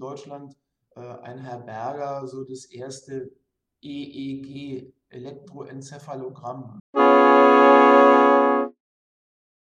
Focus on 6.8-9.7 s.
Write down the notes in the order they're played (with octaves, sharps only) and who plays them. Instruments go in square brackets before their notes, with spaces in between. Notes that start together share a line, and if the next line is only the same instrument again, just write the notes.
[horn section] B3 C#4 F4 G#4 C#5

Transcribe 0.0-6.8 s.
Deutschland äh, ein Herr Berger so das erste EEG, Elektroenzephalogramm,